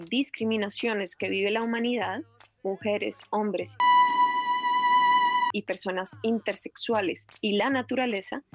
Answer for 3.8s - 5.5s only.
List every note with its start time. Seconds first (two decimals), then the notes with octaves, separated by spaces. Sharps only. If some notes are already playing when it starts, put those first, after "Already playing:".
Already playing: B5
4.18 B5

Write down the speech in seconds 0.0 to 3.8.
discriminaciones que vive la humanidad, mujeres, hombres